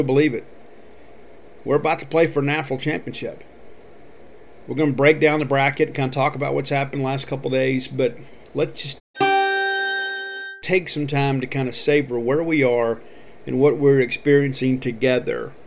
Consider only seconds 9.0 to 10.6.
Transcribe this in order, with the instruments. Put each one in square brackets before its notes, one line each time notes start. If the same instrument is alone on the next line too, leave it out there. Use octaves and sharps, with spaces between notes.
[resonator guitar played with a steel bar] G4 [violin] G6 A#6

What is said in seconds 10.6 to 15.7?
take some time to kind of savor where we are and what we're experiencing together